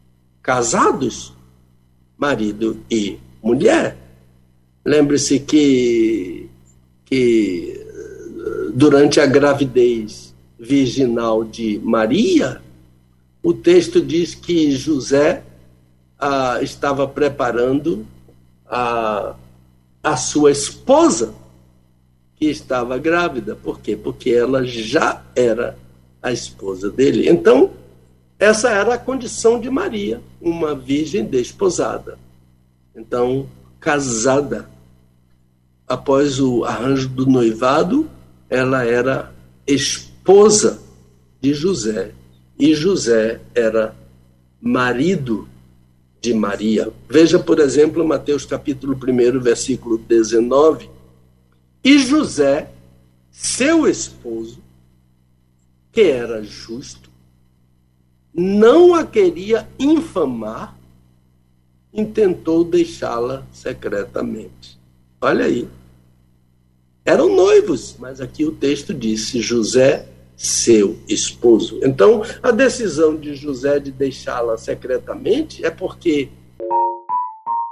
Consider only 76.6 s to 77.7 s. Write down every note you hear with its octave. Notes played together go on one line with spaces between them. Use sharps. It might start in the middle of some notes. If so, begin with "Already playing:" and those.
Already playing: F4 A4 C#5
G#5 A#5
A5 B5
A#5 C6